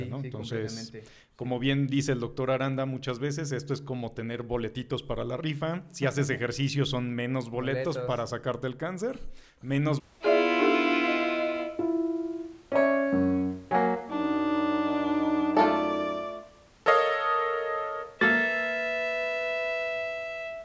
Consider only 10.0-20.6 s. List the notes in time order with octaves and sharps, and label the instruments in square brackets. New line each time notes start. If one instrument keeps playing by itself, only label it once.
[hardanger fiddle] B3 E4 [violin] F4 [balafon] G#4 D5 E5
[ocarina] D4 [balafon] D#4 G4 A4
[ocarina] D#5
[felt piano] E4 F4
[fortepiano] C#4 C#5 [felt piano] D5 E5 C#6
[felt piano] F#2
[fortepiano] F#3 A#3 [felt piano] G#5
[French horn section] F#2 D#4 [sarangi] D4
[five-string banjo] A3 F4 A4 [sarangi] D5
[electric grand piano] A4 A#4 C#5 D#5 F5
[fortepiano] A#3 A4 [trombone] B4 [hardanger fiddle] E5 [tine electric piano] A6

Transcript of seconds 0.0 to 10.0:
¿no? Entonces, como bien dice el doctor Aranda muchas veces, esto es como tener boletitos para la rifa. Si haces ejercicio son menos boletos. para sacarte el cáncer, menos